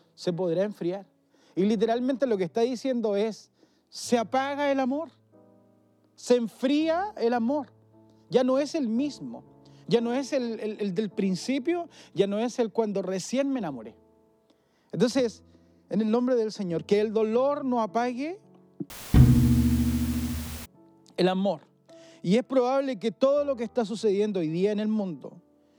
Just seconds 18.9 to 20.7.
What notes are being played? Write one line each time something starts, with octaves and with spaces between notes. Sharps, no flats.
D#2 B2